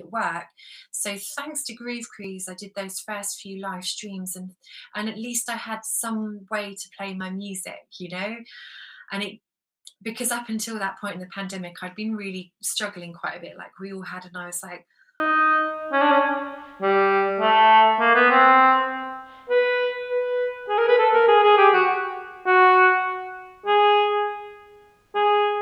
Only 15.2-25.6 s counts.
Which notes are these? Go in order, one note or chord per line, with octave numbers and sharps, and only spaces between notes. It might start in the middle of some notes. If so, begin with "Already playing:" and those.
Already playing: D#4
C#4
D4
C#4
G3
A3
A#3
B3
C4
B4
B4
G#4
A#4
B4
A4
A#4
G#4
G#4
G4
F#4
F#4
G#4
G#4